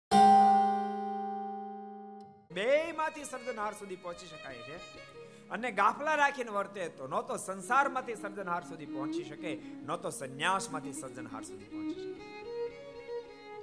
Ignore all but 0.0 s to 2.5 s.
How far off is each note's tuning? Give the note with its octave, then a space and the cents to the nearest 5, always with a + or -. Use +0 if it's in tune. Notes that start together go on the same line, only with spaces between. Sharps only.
G#3 +0 G4 +0 F#5 -45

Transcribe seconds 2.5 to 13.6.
બે માંથી સર્જનહાર સુધી પહોંચી શકાય છે. અને ગાફલા રાખીને વર્તે તો ન તો સંસારમાંથી સર્જનહાર સુધી પહોંચી શકે, ન તો સંન્યાસમાંથી સર્જનહાર સુધી પહોંચી શકે.